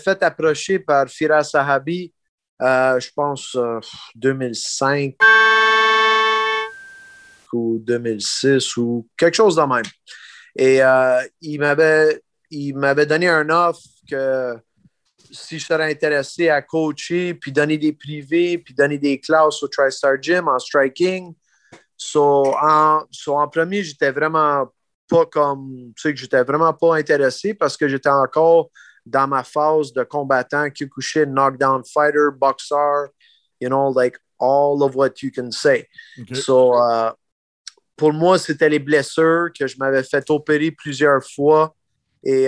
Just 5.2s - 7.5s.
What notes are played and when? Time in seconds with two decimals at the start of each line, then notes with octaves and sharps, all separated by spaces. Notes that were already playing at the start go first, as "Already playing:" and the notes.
5.22 A4 C#6 G6